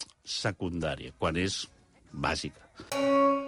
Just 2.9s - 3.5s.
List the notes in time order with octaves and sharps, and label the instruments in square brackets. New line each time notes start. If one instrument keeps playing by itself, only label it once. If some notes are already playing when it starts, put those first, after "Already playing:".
[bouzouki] C#4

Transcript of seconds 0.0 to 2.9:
secundària, quan és bàsica.